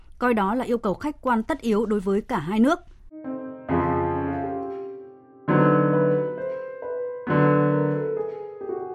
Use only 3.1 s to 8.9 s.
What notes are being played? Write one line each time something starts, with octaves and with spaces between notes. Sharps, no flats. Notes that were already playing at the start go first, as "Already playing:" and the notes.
Already playing: D#4
C4
F2 C#3 F3 C4
C#4
F4
G4
D3 F#3 B3 D#4 C5
B4
C5
B4
D3 F#3 B3
A#4
A4
G#4
G4
F#4
G4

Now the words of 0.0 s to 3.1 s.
coi đó là yêu cầu khách quan tất yếu đối với cả hai nước.